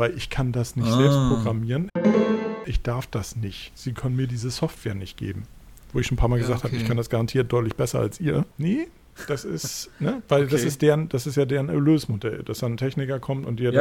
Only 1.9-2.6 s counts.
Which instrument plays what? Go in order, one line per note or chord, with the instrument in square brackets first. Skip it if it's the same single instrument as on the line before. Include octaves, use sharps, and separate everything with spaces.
[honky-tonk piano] F3
G#3
A3